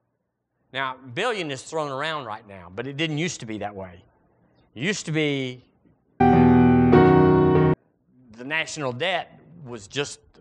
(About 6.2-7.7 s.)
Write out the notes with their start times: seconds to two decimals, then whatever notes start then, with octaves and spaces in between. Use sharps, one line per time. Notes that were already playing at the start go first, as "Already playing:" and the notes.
Already playing: E2 B2 G4 F#5 G5
6.33 E2 B2
6.92 F#2 D#3 F#4 F#5
7.55 D#3